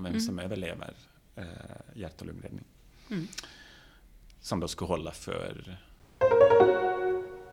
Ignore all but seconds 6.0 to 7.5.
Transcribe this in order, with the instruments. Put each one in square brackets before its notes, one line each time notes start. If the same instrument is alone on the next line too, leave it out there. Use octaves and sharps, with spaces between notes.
[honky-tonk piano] C5
A#4
C#5
A#4
F#4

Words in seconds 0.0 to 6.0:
vem mm. som överlever eh, hjärt och lungräddning. Mm. Som då skulle hålla för